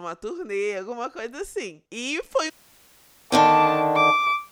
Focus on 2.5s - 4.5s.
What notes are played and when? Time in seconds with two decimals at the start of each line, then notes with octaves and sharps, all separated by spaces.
3.32 D3 D#3 D4 A5 D6
3.96 D6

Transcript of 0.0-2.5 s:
uma turnê, alguma coisa assim. E foi